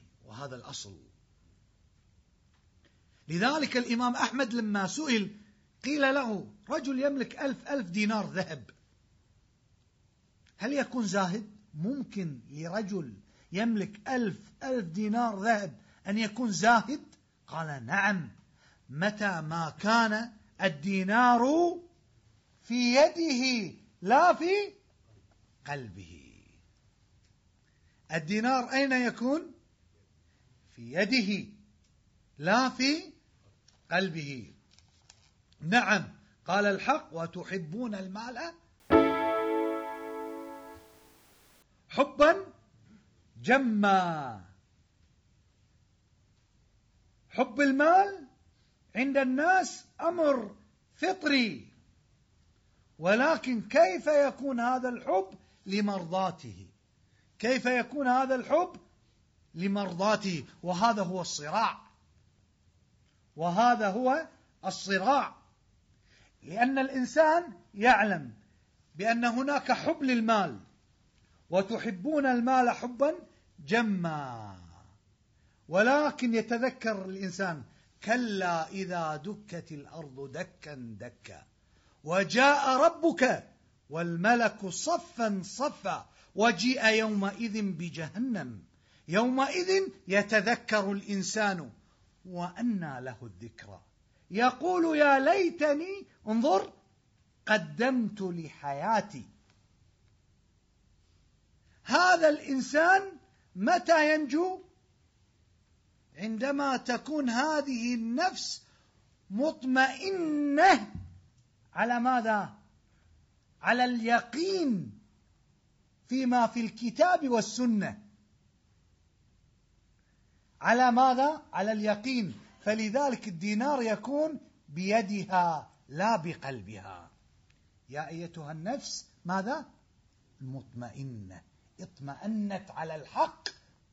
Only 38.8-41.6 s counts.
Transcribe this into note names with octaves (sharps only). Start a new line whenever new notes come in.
C#4 E4 A4